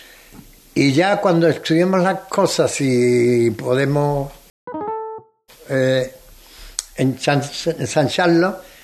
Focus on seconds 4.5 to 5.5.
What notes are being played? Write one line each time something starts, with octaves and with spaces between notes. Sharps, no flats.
B4
D#4
G#4
A4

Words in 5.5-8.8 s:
eh, en San, Charles